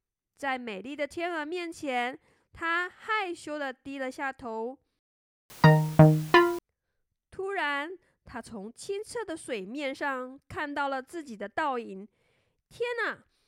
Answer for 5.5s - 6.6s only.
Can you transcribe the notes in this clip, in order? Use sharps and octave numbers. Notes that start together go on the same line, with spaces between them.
D#3 A#5
D#3
F4 B5